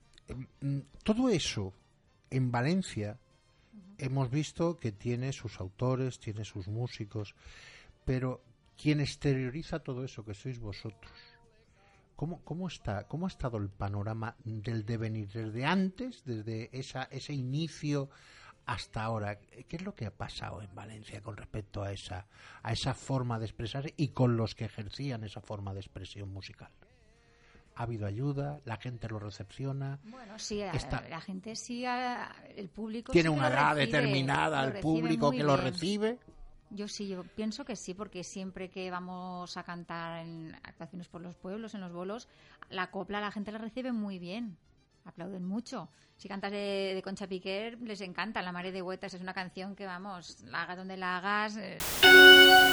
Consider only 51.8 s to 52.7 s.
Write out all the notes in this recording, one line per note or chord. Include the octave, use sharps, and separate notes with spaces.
C#4 F#4 F#5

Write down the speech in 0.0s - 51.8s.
Mm, Todo eso en Valencia hemos visto que tiene sus autores, tiene sus músicos, pero quien exterioriza todo eso que sois vosotros. ¿Cómo, cómo está, cómo ha estado el panorama del devenir desde antes, desde esa, ese inicio hasta ahora? ¿Qué es lo que ha pasado en Valencia con respecto a esa, a esa forma de expresarse y con los que ejercían esa forma de expresión musical? ¿Ha habido ayuda? ¿La gente lo recepciona? Bueno, sí, a- Está- la gente sí, el público ¿Tiene sí una edad recibe, determinada recibe público que lo recibe? Yo sí, yo pienso que sí, porque siempre que vamos a cantar en actuaciones por los pueblos, en los bolos, la copla la gente la recibe muy bien. Aplauden mucho. Si cantas de, de Concha Piquer, les encanta. La Mare de Huetas es una canción que, vamos, la hagas donde la hagas, eh,